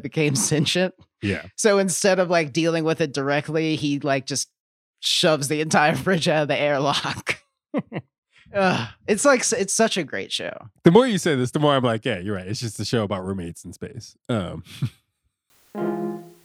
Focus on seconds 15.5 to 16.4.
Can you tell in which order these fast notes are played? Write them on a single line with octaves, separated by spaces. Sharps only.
G#3 F4 E3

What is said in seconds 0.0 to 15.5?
became sentient yeah. so instead of like dealing with it directly, he like just shoves the entire fridge out of the airlock. Ugh, it's like it's such a great show. The more you say this, the more I'm like, yeah, you're right. It's just a show about roommates in space. Um,